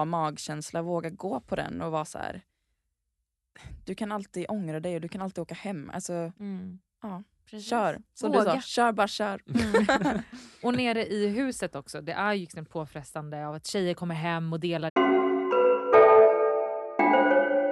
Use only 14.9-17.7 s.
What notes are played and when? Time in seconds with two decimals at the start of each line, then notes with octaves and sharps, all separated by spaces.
14.96 C#4 F#4 F5 C6
15.51 B4 B5
15.93 F4 A4 D5 E5 G5 A5
16.99 D4 F4 F5 G5
17.13 C5
17.31 C#5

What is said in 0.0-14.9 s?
magkänsla, våga gå på den och vara så här. Du kan alltid ångra dig och du kan alltid åka hem. Alltså, Mm. ja, Precis. kör. Som Våga. du sa, kör bara kör. Och nere i huset också, det är ju extremt påfrestande av att tjejer kommer hem och delar